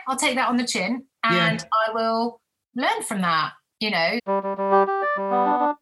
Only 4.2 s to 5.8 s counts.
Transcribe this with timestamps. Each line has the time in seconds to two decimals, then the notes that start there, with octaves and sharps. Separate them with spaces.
4.27 G3
4.43 G3
4.57 G3
4.71 G4
4.87 G4
5.02 D5
5.17 G3
5.31 B3
5.46 D4
5.60 D4